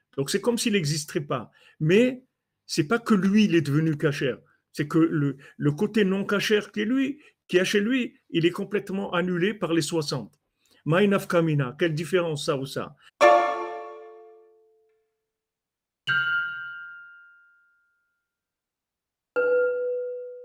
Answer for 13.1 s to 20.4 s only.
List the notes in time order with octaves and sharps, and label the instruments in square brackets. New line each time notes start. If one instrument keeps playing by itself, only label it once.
[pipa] F4 A4 D5 C#6
[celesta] F6 G6 F7 F#7
[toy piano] B4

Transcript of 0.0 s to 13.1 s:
Donc, c'est comme s'il n'existerait pas. Mais c'est pas que lui, il est devenu cachère. C'est que le, le côté non cachère qui est lui, qui est chez lui, il est complètement annulé par les 60. Maïnaf Kamina, quelle différence ça ou ça?